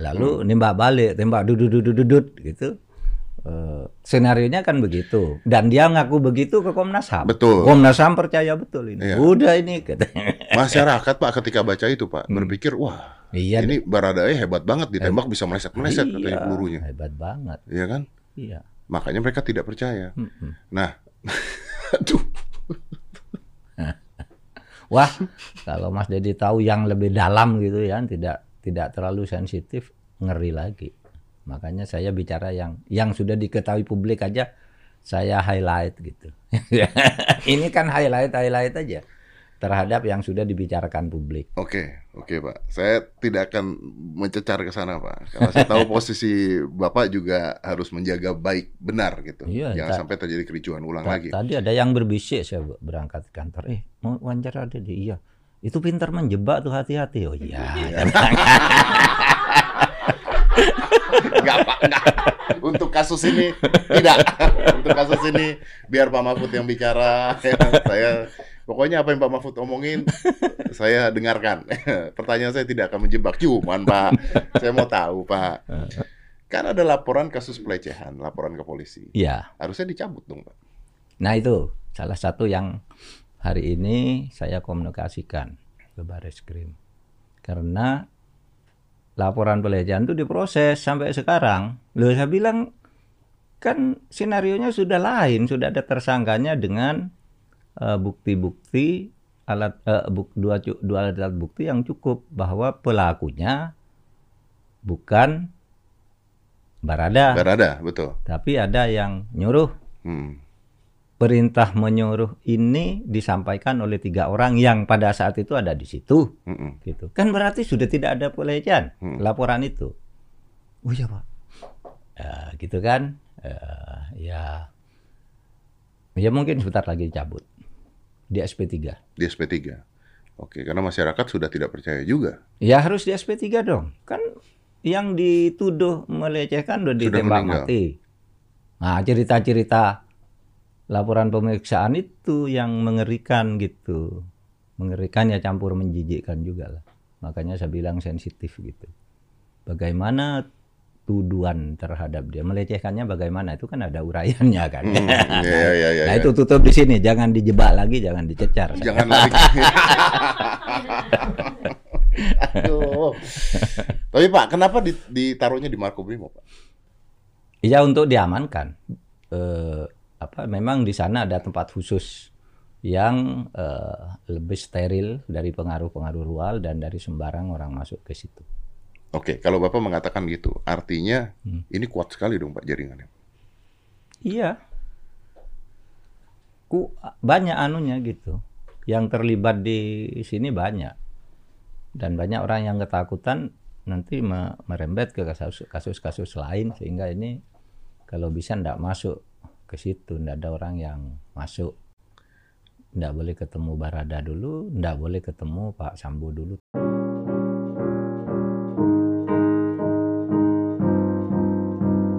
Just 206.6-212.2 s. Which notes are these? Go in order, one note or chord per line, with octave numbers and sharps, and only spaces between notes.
A#2 G3 C#4
A#2 G3 C#4
A#2 G3 C#4
A#2 G3 C#4
G#2 D#3 G#3 D#4
G#2 D#3 G#3 D#4
G#2 D#3 G#3 D#4
G#2 D#3 G#3 D#4
G2 F3 C4 D#4
G2 F3 C4 D#4
G2 F3 C4 D#4